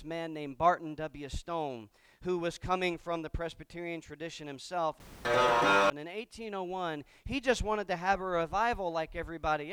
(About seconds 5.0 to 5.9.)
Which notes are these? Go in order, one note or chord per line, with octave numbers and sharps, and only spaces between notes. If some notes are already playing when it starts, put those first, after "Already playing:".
A#2
B2
A#2
G2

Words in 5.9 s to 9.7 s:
And in 1801, he just wanted to have a revival like everybody